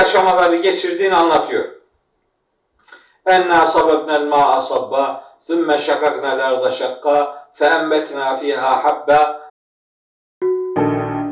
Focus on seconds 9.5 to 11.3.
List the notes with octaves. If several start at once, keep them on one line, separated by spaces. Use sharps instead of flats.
F#4
A#1 D#3 A4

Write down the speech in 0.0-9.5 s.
aşamaları geçirdiğini anlatıyor. Enna sababnel ma'a sabba thumme şakaknel arda şakka fe embetna fiha habba